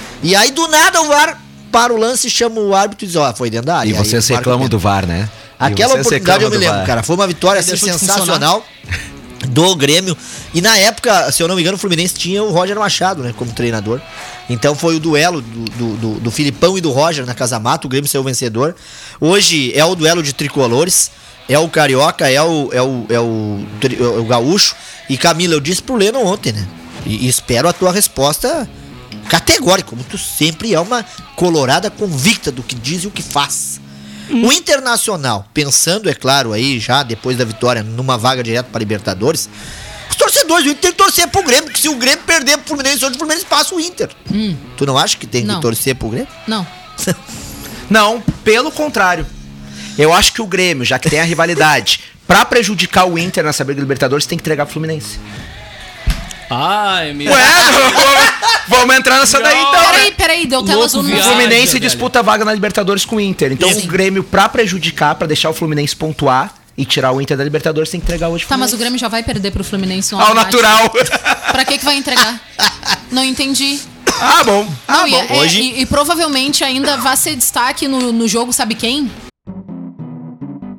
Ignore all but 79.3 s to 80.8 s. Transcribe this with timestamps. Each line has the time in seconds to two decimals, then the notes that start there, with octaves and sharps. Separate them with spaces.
79.47 G1 F#3 G3
79.68 F3 G#3 B3 C4
79.99 B2 D#3 E3 B3
80.41 C#3 G3 C#4 D4
80.62 G1 G3 B3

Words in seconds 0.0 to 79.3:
E aí do nada o VAR para o lance, chama o árbitro e diz: Ó, foi dentro da área. E vocês reclamam do VAR, né? Aquela oportunidade eu me lembro, VAR. cara. Foi uma vitória assim, sensacional do Grêmio. E na época, se eu não me engano, o Fluminense tinha o Roger Machado, né, como treinador. Então foi o duelo do, do, do, do Filipão e do Roger na Casa Mata. O Grêmio saiu vencedor. Hoje é o duelo de tricolores. É o Carioca, é o, é o, é o, é o Gaúcho. E Camila, eu disse pro Leno ontem, né? E, e espero a tua resposta categórica, como tu sempre é uma colorada convicta do que diz e o que faz. O Internacional, pensando, é claro, aí já depois da vitória numa vaga direto para Libertadores, os torcedores do Inter tem que torcer pro Grêmio, porque se o Grêmio perder pro Fluminense, hoje o Fluminense passa o Inter. Tu não acha que tem Não. que torcer pro Grêmio? Não. Não, pelo contrário. Eu acho que o Grêmio, já que tem a rivalidade, pra prejudicar o Inter nessa briga de Libertadores, tem que entregar pro Fluminense. Ai, meu. Ué, vamos, vamos entrar nessa daí então, né? Peraí, peraí, deu tela azul no O viagem. Fluminense velho. disputa a vaga na Libertadores com o Inter. Então Sim. o Grêmio, pra prejudicar, pra deixar o Fluminense pontuar e tirar o Inter da Libertadores, tem que entregar hoje Tá, mas o. Grêmio já vai perder pro Fluminense no Ao natural. Pra que que vai entregar? Não entendi. ah, bom. Ah, Não, e, bom. é- Hoje- e- e provavelmente ainda vai ser destaque no, no jogo, sabe quem?